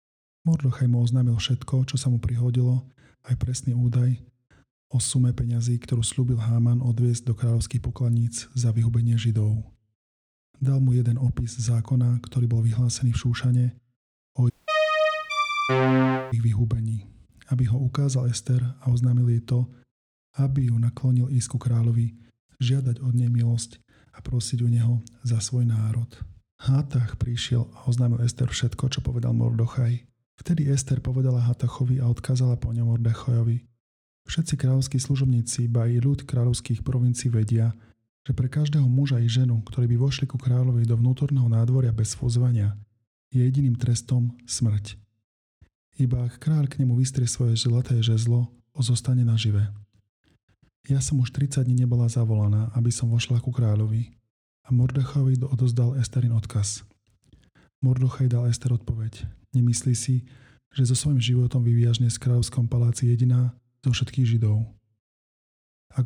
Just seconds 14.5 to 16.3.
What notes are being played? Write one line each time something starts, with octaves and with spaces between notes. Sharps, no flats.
D#5
D6
C3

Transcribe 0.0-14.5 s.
Mordochaj mu oznámil všetko, čo sa mu prihodilo, aj presný údaj o sume peňazí, ktorú slúbil Háman odviesť do kráľovských pokladníc za vyhubenie Židov. Dal mu jeden opis zákona, ktorý bol vyhlásený v Šúšane o